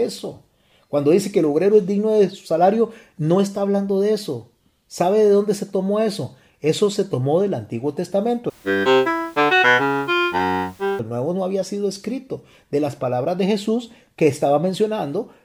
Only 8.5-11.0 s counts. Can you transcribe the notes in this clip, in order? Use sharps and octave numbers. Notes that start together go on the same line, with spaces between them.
G2
C3
E4
D3
F#4
B2
C#3
F4
F#2
G3